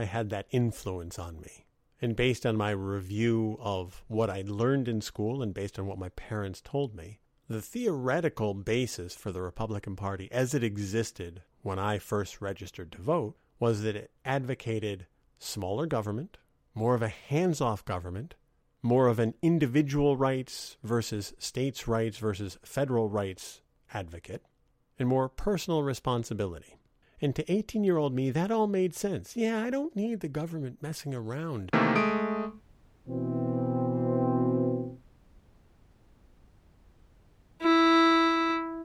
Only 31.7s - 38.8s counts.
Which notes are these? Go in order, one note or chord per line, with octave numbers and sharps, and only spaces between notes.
C3 D#3 E3 A3 A#3
G#3 A3 D#6 D7
B2 E3 C4
E4